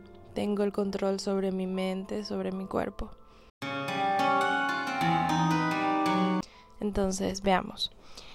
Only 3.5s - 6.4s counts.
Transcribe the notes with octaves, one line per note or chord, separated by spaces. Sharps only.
C#3
G3
C#4
F#5
F4
C4
E2
D#4
B4
G3
F#3